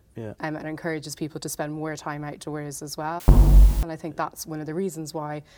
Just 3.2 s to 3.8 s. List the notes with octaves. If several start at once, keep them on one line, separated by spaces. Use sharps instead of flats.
G1